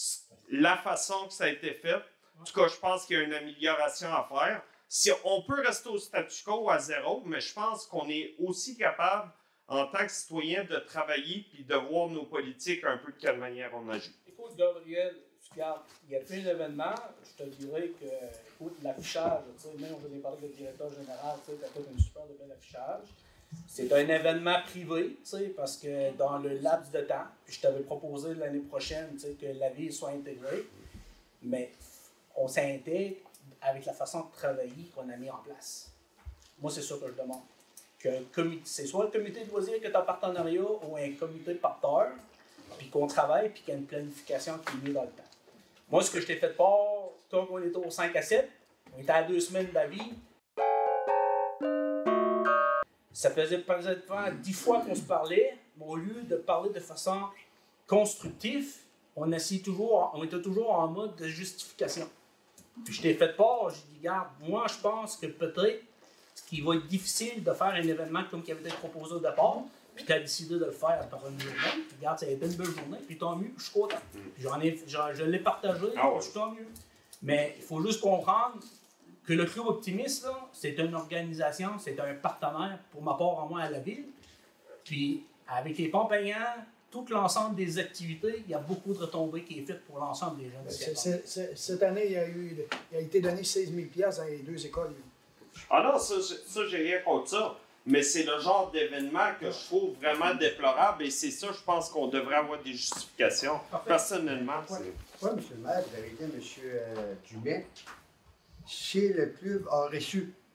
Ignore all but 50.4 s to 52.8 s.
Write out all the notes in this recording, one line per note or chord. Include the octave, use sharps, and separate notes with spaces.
A4 C#5 F5 G5 G#5
C5
G#4 C5 C#5 G5 A5 A#5
D4 C5 D#5
A3 F4 F#4 D#5 E5 C#6
D5 D#5 C#6 D#6 F6 G6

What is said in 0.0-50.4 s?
la façon que ça a été fait. En tout cas, je pense qu'il y a une amélioration à faire. Si on peut rester au statu quo à zéro, mais je pense qu'on est aussi capable, en tant que citoyen, de travailler puis de voir nos politiques un peu de quelle manière on agit. Écoute, Gabriel, regarde, il y a plein d'événements. Je te dirais que, écoute, l'affichage, tu sais, même on venait parler le directeur général, tu sais, t'as fait un super de bel affichage. C'est un événement privé, tu sais, parce que dans le laps de temps, puis je t'avais proposé l'année prochaine, tu sais, que la ville soit intégrée, mais on s'intègre avec la façon de travailler qu'on a mis en place. Moi, c'est ça que je demande. Que c'est soit le comité de loisirs qui est en partenariat ou un comité de porteurs, puis qu'on travaille, puis qu'il y a une planification qui est mise dans le temps. Moi, ce que je t'ai fait part, quand on était au 5 à 7, on était à deux semaines vie,